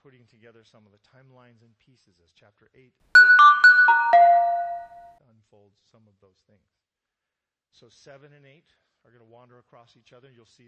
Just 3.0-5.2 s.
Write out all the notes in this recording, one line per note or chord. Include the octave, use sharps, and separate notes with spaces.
F#6
D6
F#6
A#5
F5